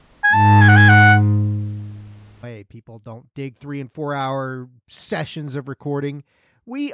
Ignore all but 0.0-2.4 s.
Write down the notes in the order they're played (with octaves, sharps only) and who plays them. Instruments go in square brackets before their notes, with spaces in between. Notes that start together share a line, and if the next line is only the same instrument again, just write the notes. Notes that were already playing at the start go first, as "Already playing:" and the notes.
[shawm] G#5
[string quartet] G#2 [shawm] A5
[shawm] G#5
F#5
G#5
F#5